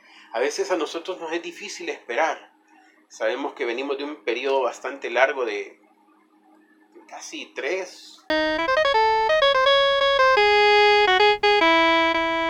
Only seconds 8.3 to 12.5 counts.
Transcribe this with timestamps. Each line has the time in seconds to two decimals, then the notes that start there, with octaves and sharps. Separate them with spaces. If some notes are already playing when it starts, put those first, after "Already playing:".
Already playing: D#4
8.58 E4
8.68 C5
8.77 D#5
8.85 C#5
8.94 A4
9.29 D#5
9.42 C#5
9.54 C5
9.66 C#5
10.01 C#5
10.19 C5
10.37 G#4
11.07 F#4
11.19 G#4
11.43 G#4
11.61 E4
12.14 E4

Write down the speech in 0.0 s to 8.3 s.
A veces a nosotros nos es difícil esperar. Sabemos que venimos de un periodo bastante largo de, casi tres,